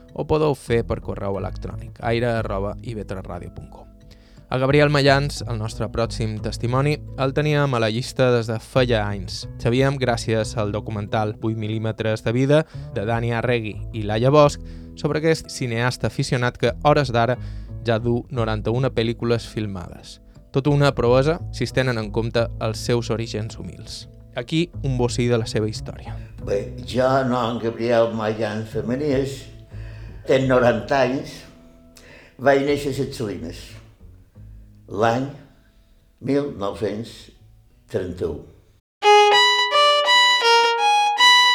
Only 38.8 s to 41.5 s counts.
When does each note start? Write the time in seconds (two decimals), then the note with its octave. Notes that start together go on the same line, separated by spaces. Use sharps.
39.03 G#4
39.33 B5
39.72 D5
40.06 B5
40.43 A#4
40.80 G#5
41.18 B5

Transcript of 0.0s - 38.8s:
ho podeu fer per correu electrònic aire.ivetradio.com a Gabriel Mayans, el nostre pròxim testimoni, el teníem a la llista des de feia anys. Sabíem, gràcies al documental 8 mil·límetres de vida de Dani Arregui i Laia Bosch, sobre aquest cineasta aficionat que, hores d'ara, ja du 91 pel·lícules filmades. Tot una proesa si es tenen en compte els seus orígens humils. Aquí un bocí de la seva història. Bé, jo, no, Gabriel Mayan Femenies, ten 90 anys, vaig néixer a les Salines, l'any 1931.